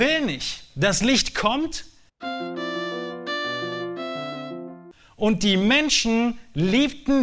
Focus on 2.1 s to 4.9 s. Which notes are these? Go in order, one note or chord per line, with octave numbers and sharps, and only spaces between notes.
C4 F5
F3
E4 D5
F3
B3
F4
D4 D5
B2
F3
F4
C4 E5
D3
C4
F3
F4